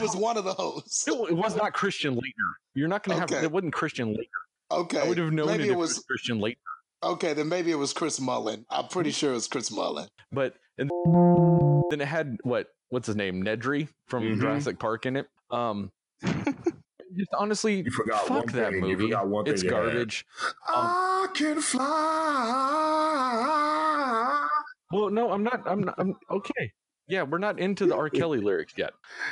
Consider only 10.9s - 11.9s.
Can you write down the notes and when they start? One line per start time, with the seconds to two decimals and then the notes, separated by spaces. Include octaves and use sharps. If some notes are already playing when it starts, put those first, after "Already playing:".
Already playing: F4 C5 F5 A5
11.05 E3
11.14 F3 F4 C5 F5 A5
11.37 E3
11.61 D3